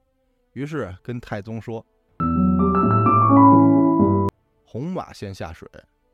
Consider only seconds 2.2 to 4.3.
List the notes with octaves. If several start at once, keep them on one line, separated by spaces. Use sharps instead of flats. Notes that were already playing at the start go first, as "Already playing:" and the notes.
Already playing: E2 E6
F#3
G3 D6
E6
A2
E6
A2 D6
C#6
C#4
B5
E3
E4
G2